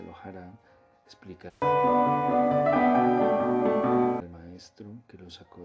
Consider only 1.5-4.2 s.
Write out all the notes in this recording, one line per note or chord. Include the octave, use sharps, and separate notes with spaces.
D3 B4
B3 D4
D3
B3 D4
D3 D5
E5
B3 D4 G5
B2 G5
A3 D4
B2
A3 D4
B2